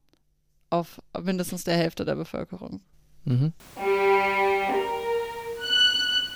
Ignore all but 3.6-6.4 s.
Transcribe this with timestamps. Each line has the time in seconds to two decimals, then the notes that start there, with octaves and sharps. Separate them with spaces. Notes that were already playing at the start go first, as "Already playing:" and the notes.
3.80 G3
4.76 A#4
5.63 F#6